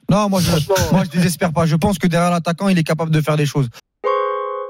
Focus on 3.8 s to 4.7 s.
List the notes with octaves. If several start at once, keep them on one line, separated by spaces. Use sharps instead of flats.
G#4 B4 C5 C6 C#6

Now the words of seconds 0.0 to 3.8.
Non, moi je, moi je désespère pas. Je pense que derrière l'attaquant, il est capable de faire des choses.